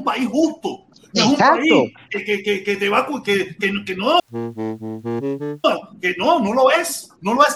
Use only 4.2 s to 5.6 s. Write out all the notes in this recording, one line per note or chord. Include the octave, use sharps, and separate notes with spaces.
A#2
A2
A2
A#2
C#3
D3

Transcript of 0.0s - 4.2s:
país justo. No es un país que, que, que, que te va que, que, no,